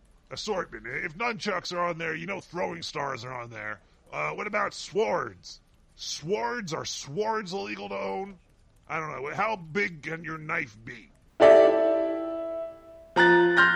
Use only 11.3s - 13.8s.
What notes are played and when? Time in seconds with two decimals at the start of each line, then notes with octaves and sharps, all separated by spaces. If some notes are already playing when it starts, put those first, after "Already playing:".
11.40 E4 G4 A4 D5 E5
11.67 E4
13.16 F3 A#5 F#6 A6
13.57 C6 F6 G6 A#6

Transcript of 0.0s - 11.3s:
assortment. If nunchucks are on there, you know throwing stars are on there. Uh, what about swords? Swords are swords illegal to own? I don't know. How big can your knife be?